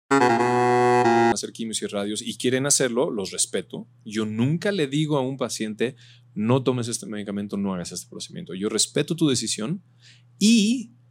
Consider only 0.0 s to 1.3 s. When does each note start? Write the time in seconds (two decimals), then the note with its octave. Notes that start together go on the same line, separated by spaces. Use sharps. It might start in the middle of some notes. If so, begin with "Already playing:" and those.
0.11 C#3
0.20 B2
0.29 A#2
0.39 B2
1.05 A#2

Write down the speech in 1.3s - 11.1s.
a hacer quimios y radios y quieren hacerlo, los respeto. Yo nunca le digo a un paciente, no tomes este medicamento, no hagas este procedimiento. Yo respeto tu decisión y